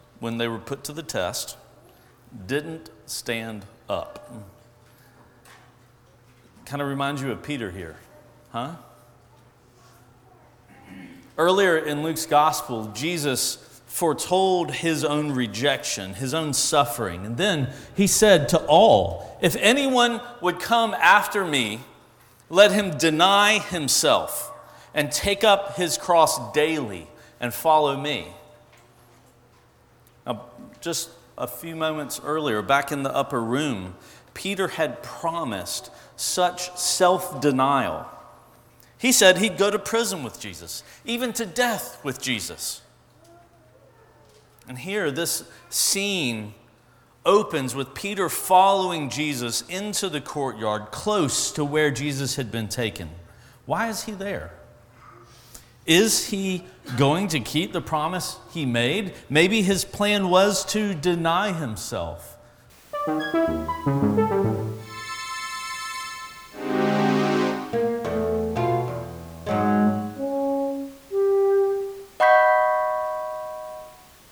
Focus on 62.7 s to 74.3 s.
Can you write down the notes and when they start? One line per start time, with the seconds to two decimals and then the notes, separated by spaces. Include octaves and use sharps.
62.93 D5
63.07 D#3
63.19 G#6
63.34 E4
63.48 D#2
63.68 B5
63.86 C#3
64.02 G#2
64.17 A4
64.31 G3
64.44 A2
64.77 C6 E6 A6 C#7
66.50 D3 G#3 C4 D#4 F#4 G4
67.73 A#3
68.04 E2 A3
68.56 B2 F4
68.88 E2
69.46 G#2 F#3 G#3
70.19 C#4
71.11 G4
72.20 D#5 F#5 B5 C#6 G6 B6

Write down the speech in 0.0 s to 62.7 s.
when they were put to the test, didn't stand up. Kind of reminds you of Peter here, huh? Earlier in Luke's gospel, Jesus foretold his own rejection, his own suffering. And then he said to all, If anyone would come after me, let him deny himself and take up his cross daily and follow me. Now, just a few moments earlier, back in the upper room, Peter had promised such self denial. He said he'd go to prison with Jesus, even to death with Jesus. And here, this scene opens with Peter following Jesus into the courtyard close to where Jesus had been taken. Why is he there? Is he going to keep the promise he made? Maybe his plan was to deny himself,